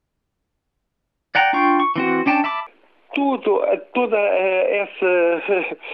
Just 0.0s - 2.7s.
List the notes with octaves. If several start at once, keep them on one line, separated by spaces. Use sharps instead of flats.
D5 F#5 G5 A#5
D4 F4 G5 C#6
C#6
E3 C4 F#4
C#4 D4 G5 A5
E5 A5 B5 D6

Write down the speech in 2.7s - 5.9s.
tudo, toda eh, essa,